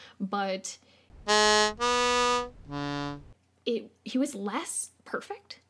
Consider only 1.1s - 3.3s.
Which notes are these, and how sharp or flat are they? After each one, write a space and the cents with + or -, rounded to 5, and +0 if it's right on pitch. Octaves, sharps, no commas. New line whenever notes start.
G#3 +35
B3 -15
D3 -40